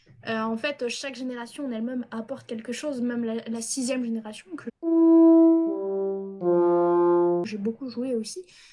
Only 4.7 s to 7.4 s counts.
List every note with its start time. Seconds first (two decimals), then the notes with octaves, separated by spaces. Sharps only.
4.84 E4
5.68 G3
6.42 F3